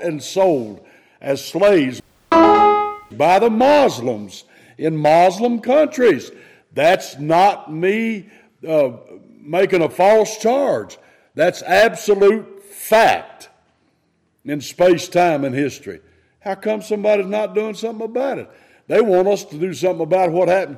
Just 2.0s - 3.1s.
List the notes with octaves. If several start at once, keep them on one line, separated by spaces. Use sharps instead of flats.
E4
G#4
G#4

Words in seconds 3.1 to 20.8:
by the Muslims in Muslim countries. That's not me uh, making a false charge. That's absolute fact in space, time, and history. How come somebody's not doing something about it? They want us to do something about what happened